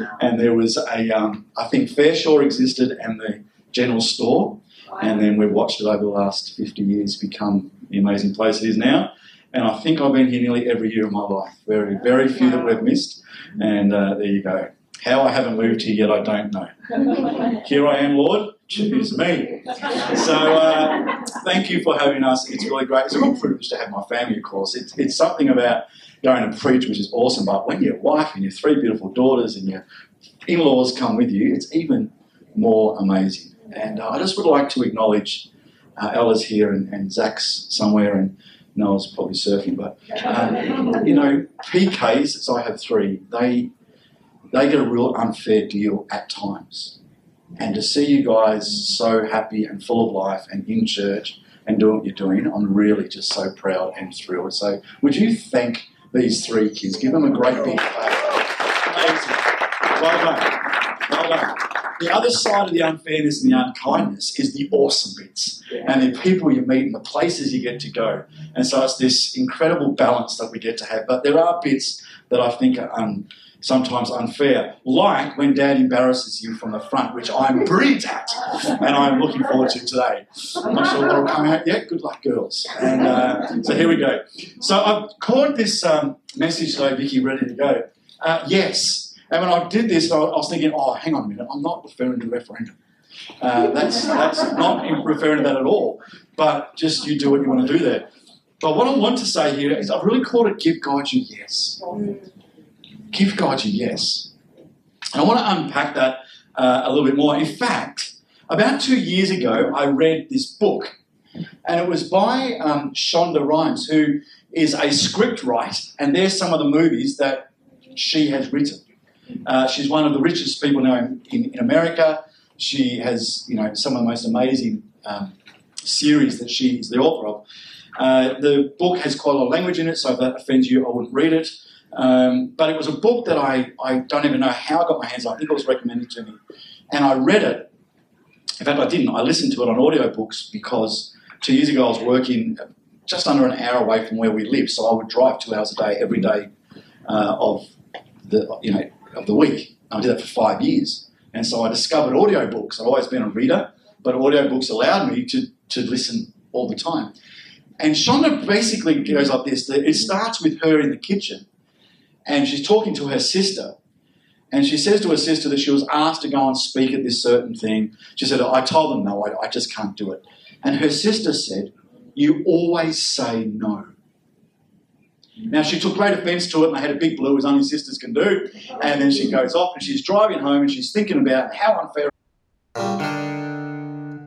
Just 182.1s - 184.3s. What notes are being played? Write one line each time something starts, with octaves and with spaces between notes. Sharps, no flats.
A#2 C#3 G3
D3 D#3 D4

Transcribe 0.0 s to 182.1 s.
and there was a, um, I think Fairshore existed and the general store, and then we've watched it over the last 50 years become the amazing place it is now. And I think I've been here nearly every year of my life. Very, very few that we've missed. And uh, there you go. How I haven't moved here yet, I don't know. Here I am, Lord. Choose me. So uh, thank you for having us. It's really great. It's a real privilege to have my family, of course. It's, it's something about going to preach, which is awesome. But when your wife and your three beautiful daughters and your in-laws come with you, it's even more amazing. And uh, I just would like to acknowledge uh, Ella's here and, and Zach's somewhere and Noah's probably surfing. But, um, you know, PKs, as I have three, they, they get a real unfair deal at times. And to see you guys so happy and full of life and in church and doing what you're doing, I'm really just so proud and thrilled. So, would you thank these three kids? Give them a great big clap. Amazing. Well done. Well done. The other side of the unfairness and the unkindness is the awesome bits and the people you meet and the places you get to go. And so it's this incredible balance that we get to have. But there are bits that I think are um, sometimes unfair, like when dad embarrasses you from the front, which I'm brilliant at and I'm looking forward to today. I'm not sure what will come out yet. Good luck, girls. And uh, so here we go. So I've called this um, message today, Vicky, ready to go. Uh, yes. And when I did this, I was thinking, oh, hang on a minute, I'm not referring to referendum. Uh, that's, that's not referring to that at all. But just you do what you want to do there. But what I want to say here is I've really called it Give God Your Yes. Give God Your Yes. And I want to unpack that uh, a little bit more. In fact, about two years ago, I read this book. And it was by um, Shonda Rhimes, who is a script writer. And there's some of the movies that she has written. Uh, she's one of the richest people now in, in, in, America. She has, you know, some of the most amazing um, series that she is the author of. Uh, the book has quite a lot of language in it, so if that offends you, I wouldn't read it. Um, but it was a book that I, I don't even know how I got my hands on. I think it was recommended to me. And I read it. In fact, I didn't. I listened to it on audiobooks because two years ago I was working just under an hour away from where we live, so I would drive two hours a day every day uh, of the, you know, of the week. I did that for five years. And so I discovered audiobooks. I've always been a reader, but audiobooks allowed me to, to listen all the time. And Shonda basically goes like this it starts with her in the kitchen, and she's talking to her sister. And she says to her sister that she was asked to go and speak at this certain thing. She said, I told them no, I, I just can't do it. And her sister said, You always say no. Now, she took great offence to it, and they had a big blue, as only sisters can do. And then she goes off, and she's driving home, and she's thinking about how unfair